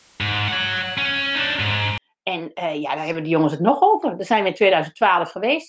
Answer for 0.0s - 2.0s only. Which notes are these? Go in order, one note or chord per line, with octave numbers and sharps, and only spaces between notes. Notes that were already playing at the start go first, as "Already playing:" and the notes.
G#2
C#5 F#5
C#4
D4 D#4
G#2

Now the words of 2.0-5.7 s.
En uh, ja, daar hebben de jongens het nog over. Daar zijn we in 2012 geweest.